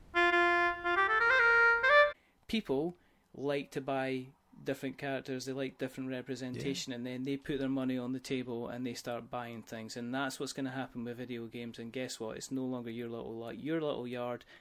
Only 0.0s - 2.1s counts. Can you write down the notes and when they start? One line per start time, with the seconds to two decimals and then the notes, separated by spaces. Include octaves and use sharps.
0.15 F4
0.32 F4
0.85 F4
0.97 G4
1.09 A4
1.20 A#4
1.30 C5
1.39 A#4
1.83 C5
1.90 D5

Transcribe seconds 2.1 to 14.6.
People like to buy different characters. They like different representation, and then they put their money on the table and they start buying things, and that's what's going to happen with video games. And guess what? It's no longer your little like your little yard,